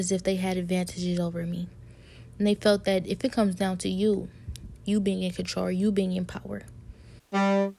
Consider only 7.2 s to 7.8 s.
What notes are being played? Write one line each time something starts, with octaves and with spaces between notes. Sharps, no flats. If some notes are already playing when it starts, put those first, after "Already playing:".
G3